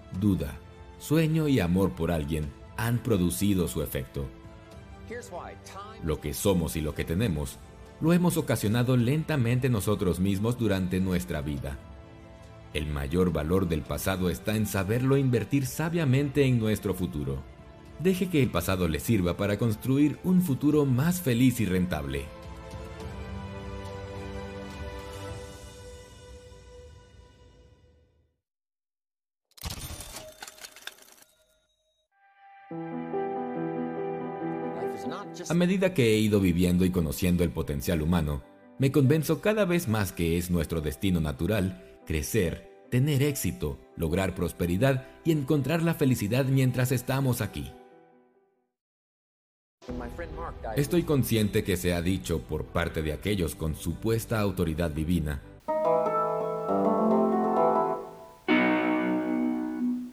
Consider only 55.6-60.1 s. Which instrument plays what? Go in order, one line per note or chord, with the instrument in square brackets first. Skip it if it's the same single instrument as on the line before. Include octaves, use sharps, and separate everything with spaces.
[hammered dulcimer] D#4
E3
A4
C#6
G2
A3
F3
C3
F#4
A4
E3
E4
[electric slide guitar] B3 D#4 F#4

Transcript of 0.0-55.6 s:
duda, sueño y amor por alguien han producido su efecto. Lo que somos y lo que tenemos lo hemos ocasionado lentamente nosotros mismos durante nuestra vida. El mayor valor del pasado está en saberlo invertir sabiamente en nuestro futuro. Deje que el pasado le sirva para construir un futuro más feliz y rentable. A medida que he ido viviendo y conociendo el potencial humano, me convenzo cada vez más que es nuestro destino natural crecer, tener éxito, lograr prosperidad y encontrar la felicidad mientras estamos aquí. Estoy consciente que se ha dicho por parte de aquellos con supuesta autoridad divina